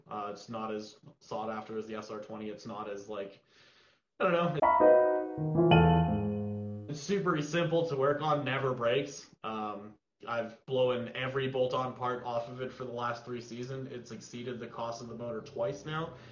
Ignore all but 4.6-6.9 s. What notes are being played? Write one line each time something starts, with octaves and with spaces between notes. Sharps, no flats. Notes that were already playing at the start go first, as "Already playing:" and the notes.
E5 F5 A#5 B5 C#6
D#4 F#4 B4 C5 D#5
D#3
E3 F3 E4 F4
E2 A4 F5 D#7 F#7
G#2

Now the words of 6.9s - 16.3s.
It's super simple to work on, never breaks. Um, I've blown every bolt-on part off of it for the last three seasons. It's exceeded the cost of the motor twice now,